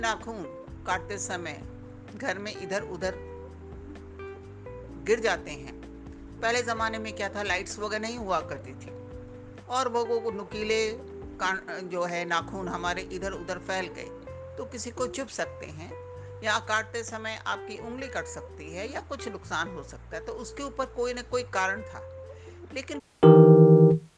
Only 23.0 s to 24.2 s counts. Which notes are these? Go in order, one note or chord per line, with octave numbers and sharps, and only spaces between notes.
D#3 E3 G4 A#4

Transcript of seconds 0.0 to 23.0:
नाखून काटते समय घर में इधर उधर गिर जाते हैं। पहले ज़माने में क्या था लाइट्स वगैरह नहीं हुआ करती थी। और वो वो नुकीले कान, जो है, नाखून हमारे इधर उधर फैल गए। तो किसी को चुप सकते हैं, या काटते समय आपकी उंगली कट सकती है, या कुछ नुकसान हो सकता है। तो उसके ऊपर कोई ना कोई कारण था। लेकिन